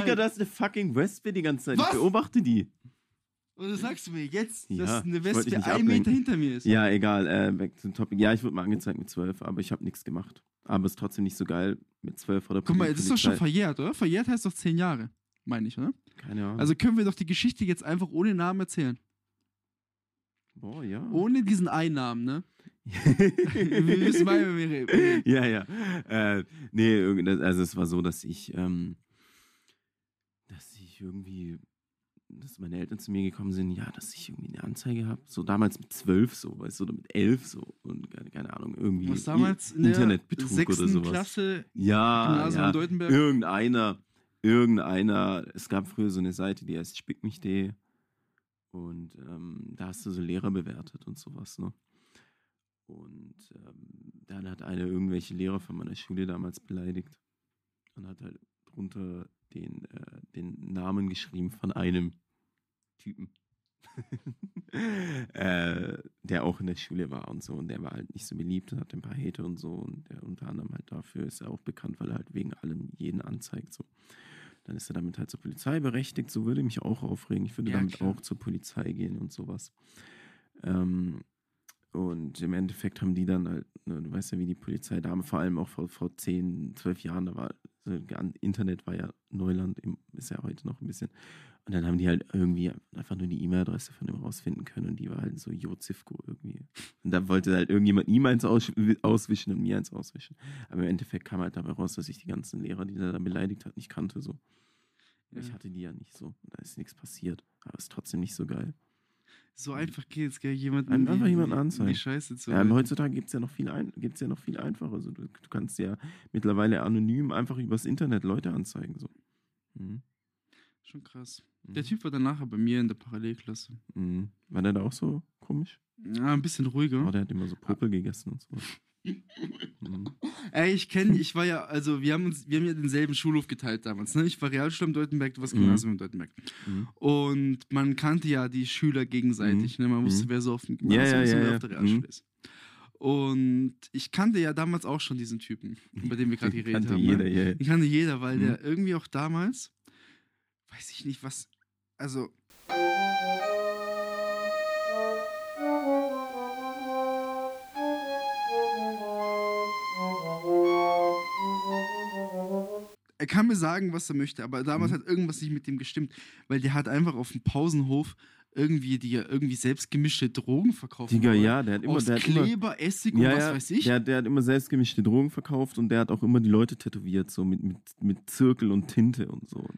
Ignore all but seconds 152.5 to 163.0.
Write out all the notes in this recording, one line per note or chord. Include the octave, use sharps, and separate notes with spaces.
F3 G5
G3
F#3
G#3 D#5
A3
D4 F#5
C#4
G5
C4
B3
C4
C#4
C4
D4 G#5
C#4
A#3
A3
G#3
C6
F#3
E3
F3
C#6
C6
G3 B5
G3
A#5
G#3
G3
F#3
G3
G#3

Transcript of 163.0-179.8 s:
er kann mir sagen, was er möchte, aber damals Mhm. hat irgendwas nicht mit dem gestimmt, weil der hat einfach auf dem Pausenhof irgendwie die irgendwie selbst gemischte Drogen verkauft. Digga, ja, der hat immer, Aus der hat immer, Kleber, Essig und ja, was ja, weiß ich. Der, der hat immer selbstgemischte Drogen verkauft und der hat auch immer die Leute tätowiert, so mit, mit, mit Zirkel und Tinte und so.